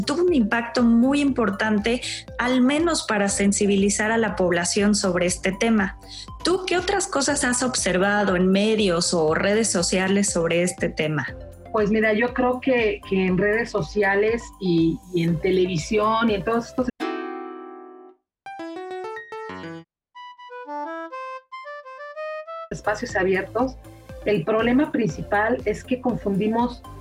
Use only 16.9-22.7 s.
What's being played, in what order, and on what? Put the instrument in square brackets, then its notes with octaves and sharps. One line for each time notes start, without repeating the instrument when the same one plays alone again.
[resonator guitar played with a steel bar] C4 D#4 E4 F#4 G4 A4
[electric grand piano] G5
E4
F#4
F#4
A4
A#6
A4
F#2
E3
[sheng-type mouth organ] B5
B5
B4
D4
E4
C5
C6
D5
C5
D5
D#5
E5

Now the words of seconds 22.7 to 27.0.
espacios abiertos, el problema principal es que confundimos